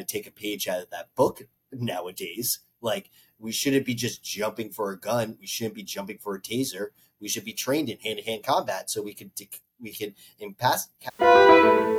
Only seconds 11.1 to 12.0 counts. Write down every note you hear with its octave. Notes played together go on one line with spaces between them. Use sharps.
F4 B4
G4
E4
A3
A3